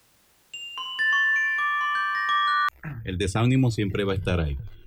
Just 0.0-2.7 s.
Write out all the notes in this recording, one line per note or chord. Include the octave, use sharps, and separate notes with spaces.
F7
C6
A6
C#6
D7
D6
C6
G6
A#6
D6
F#6